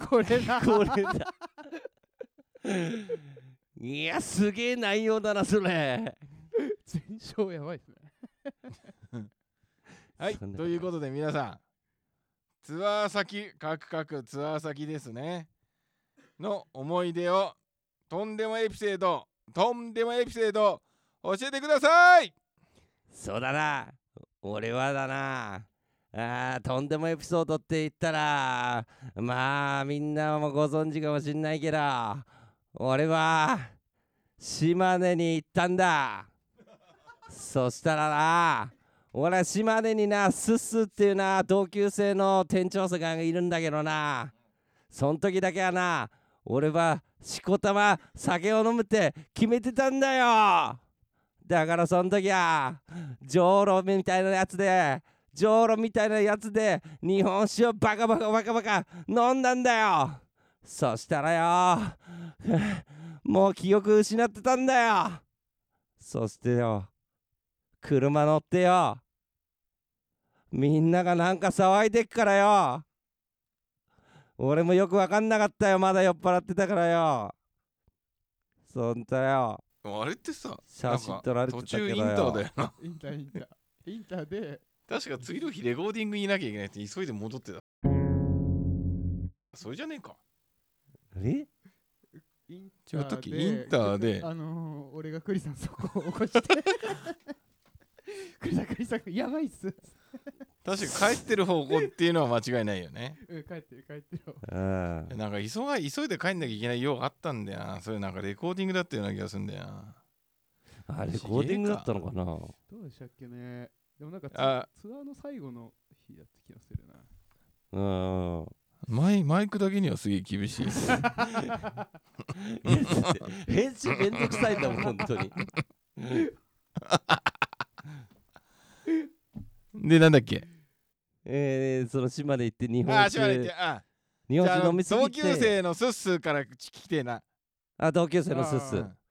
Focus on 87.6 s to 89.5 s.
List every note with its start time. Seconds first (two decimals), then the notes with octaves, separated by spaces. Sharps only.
87.84 F#1 F2 C#3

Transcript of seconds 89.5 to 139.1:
それじゃねえか。え？イン違ったっけインターで。あのー、俺がクリさんそこを起こしてクリさんクリさんやばいっす。確か帰ってる方向っていうのは間違いないよね。うん帰ってる帰ってるうんなんか急が急いで帰んなきゃいけない用があったんだよな。それなんかレコーディングだったような気がするんだよな。あれレコーディングだったのかな。どうでしたっけね。でもなんかツあ。ツアーの最後の日だった気がするな。うんマイマイクだけにはすげえ厳しい。です編集めんどくさいんだもん本当にでなんだっけ？えー、その島で行って日本ああ島根行って酒あ日本酒飲みすぎて。同級生のスッスーから聞きてえな。あ同級生のスッス